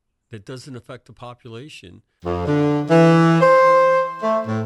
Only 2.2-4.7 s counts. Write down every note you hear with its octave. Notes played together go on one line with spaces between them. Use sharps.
F2
D3
E3
C5
A3
A2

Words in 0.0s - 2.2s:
that doesn't affect the population